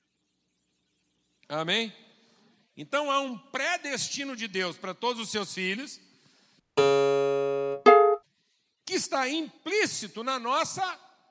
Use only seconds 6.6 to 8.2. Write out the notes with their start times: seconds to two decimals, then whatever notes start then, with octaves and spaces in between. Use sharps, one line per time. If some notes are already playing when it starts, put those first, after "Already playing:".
6.78 C#3
7.86 G#4 A4 F5